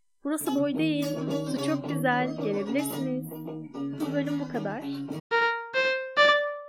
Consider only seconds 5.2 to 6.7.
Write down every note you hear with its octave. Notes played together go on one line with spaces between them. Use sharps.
A#4
C5
D5